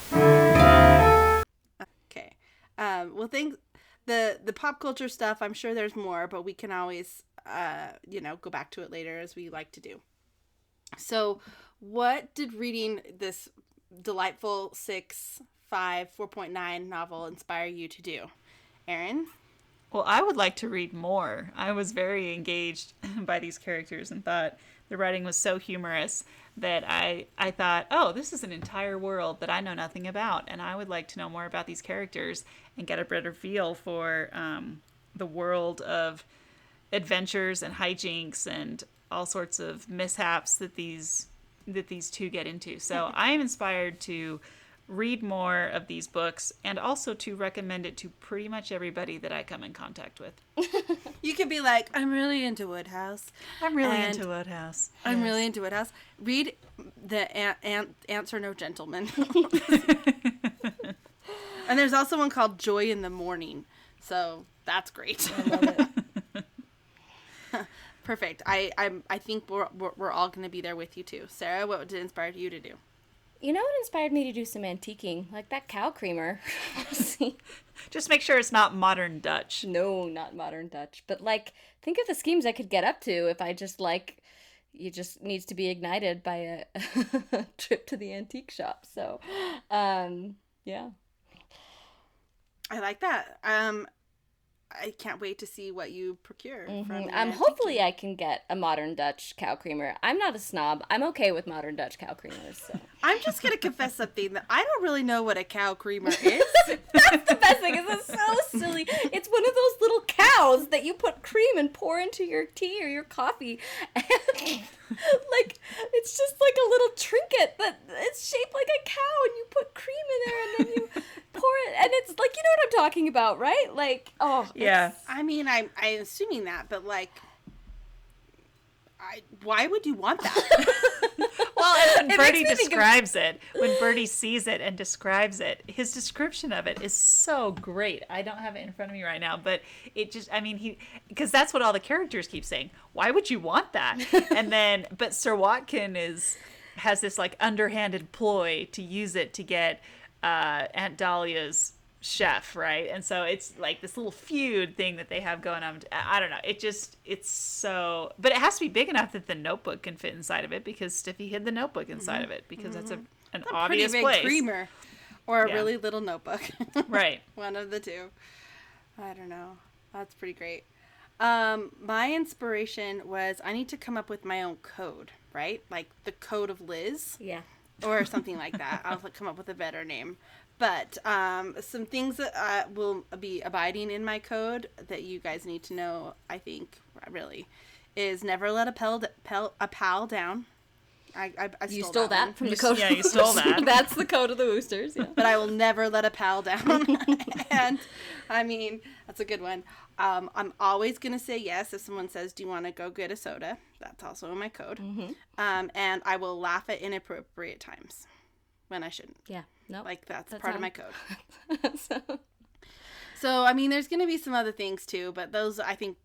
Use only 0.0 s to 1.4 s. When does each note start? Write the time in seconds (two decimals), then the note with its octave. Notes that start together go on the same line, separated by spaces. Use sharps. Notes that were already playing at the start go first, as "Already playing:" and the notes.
0.13 D3 E4
0.55 D#2 D3 C4 D#5 F5
0.99 A4 G#5